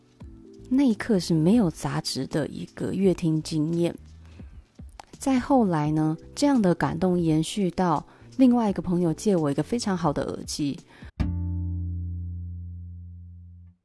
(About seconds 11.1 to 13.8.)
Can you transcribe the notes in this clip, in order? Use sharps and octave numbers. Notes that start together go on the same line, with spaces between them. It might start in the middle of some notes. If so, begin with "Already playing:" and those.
F2 D4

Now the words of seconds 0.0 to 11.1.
那一刻是没有杂质的一个乐听经验。再后来呢，这样的感动延续到另外一个朋友借我一个非常好的耳机。